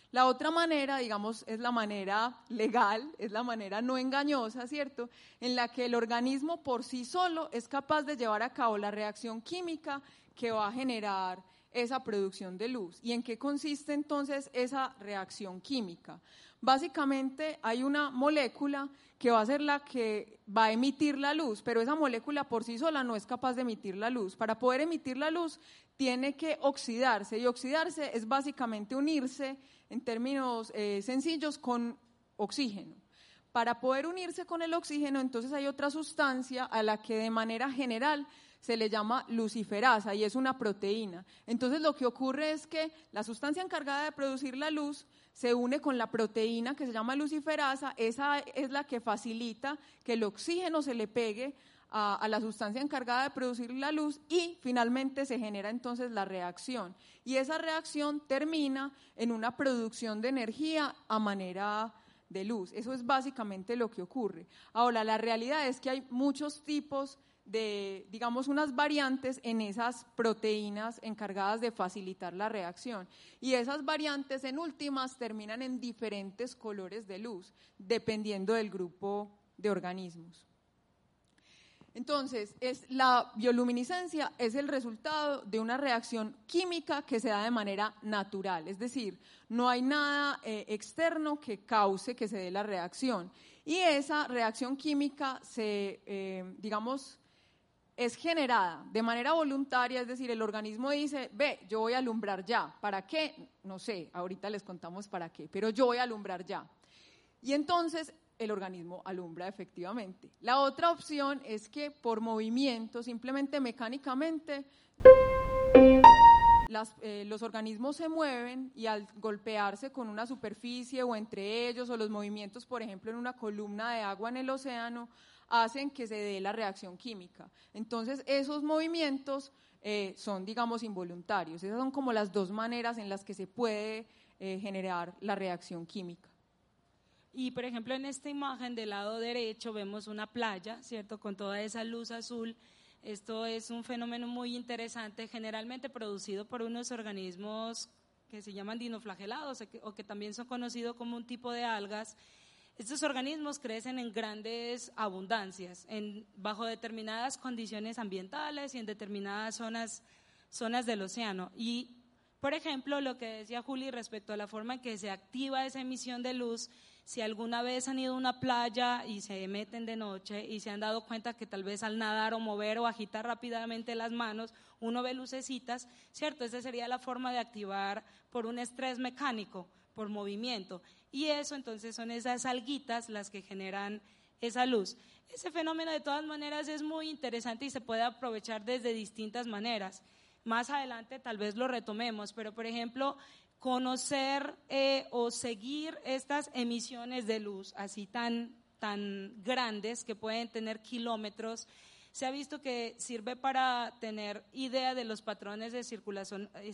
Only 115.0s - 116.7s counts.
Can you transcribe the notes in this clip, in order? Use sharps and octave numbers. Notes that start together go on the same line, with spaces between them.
C5
C4
A#5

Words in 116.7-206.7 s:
eh, los organismos se mueven y al golpearse con una superficie o entre ellos o los movimientos, por ejemplo, en una columna de agua en el océano, hacen que se dé la reacción química. Entonces, esos movimientos eh, son, digamos, involuntarios. Esas son como las dos maneras en las que se puede eh, generar la reacción química. Y, por ejemplo, en esta imagen del lado derecho vemos una playa, ¿cierto? Con toda esa luz azul esto es un fenómeno muy interesante, generalmente producido por unos organismos que se llaman dinoflagelados o que también son conocidos como un tipo de algas. Estos organismos crecen en grandes abundancias, bajo determinadas condiciones ambientales y en determinadas zonas, zonas del océano. Y por ejemplo, lo que decía Juli respecto a la forma en que se activa esa emisión de luz, si alguna vez han ido a una playa y se meten de noche y se han dado cuenta que tal vez al nadar o mover o agitar rápidamente las manos, uno ve lucecitas, ¿cierto? Esa sería la forma de activar por un estrés mecánico, por movimiento. Y eso entonces son esas alguitas las que generan esa luz. Ese fenómeno de todas maneras es muy interesante y se puede aprovechar desde distintas maneras. Más adelante tal vez lo retomemos, pero por ejemplo, conocer eh, o seguir estas emisiones de luz así tan, tan grandes que pueden tener kilómetros, se ha visto que sirve para tener idea de los patrones de circulación, de eh,